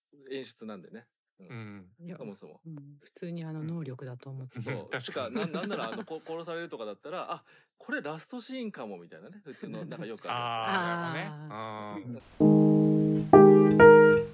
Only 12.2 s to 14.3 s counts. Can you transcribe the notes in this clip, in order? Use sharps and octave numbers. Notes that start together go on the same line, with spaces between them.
D#3 G#3
D#3 G#3 G4
A#4